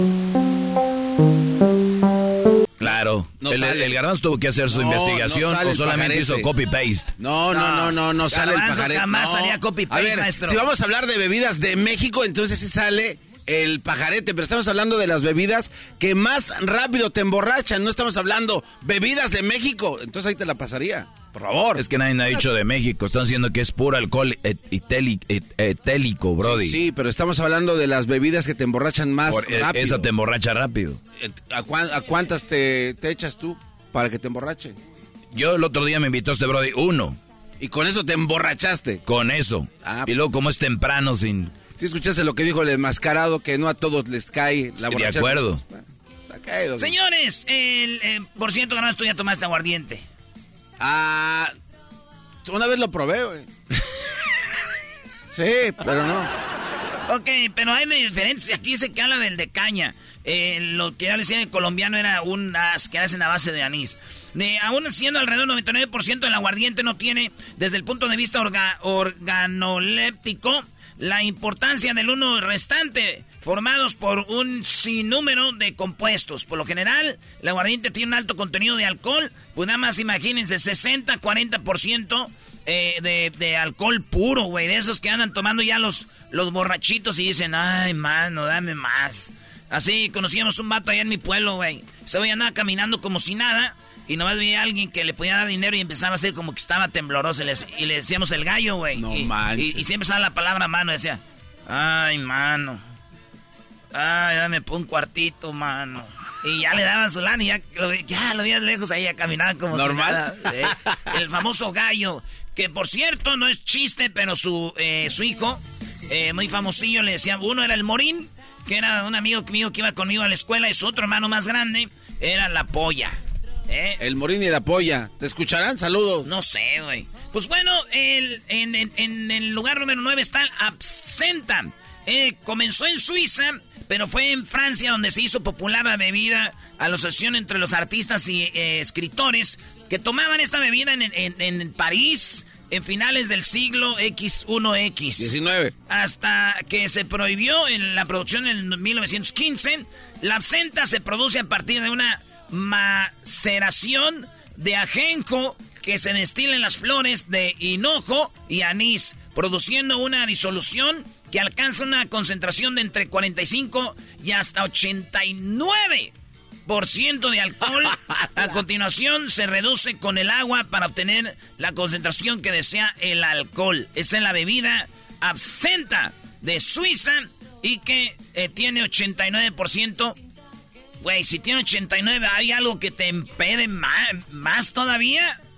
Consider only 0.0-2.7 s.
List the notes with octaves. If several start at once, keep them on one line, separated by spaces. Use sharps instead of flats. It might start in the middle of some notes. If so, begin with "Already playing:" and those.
Already playing: F#3
C4
C4
D#3
G3
G3
A3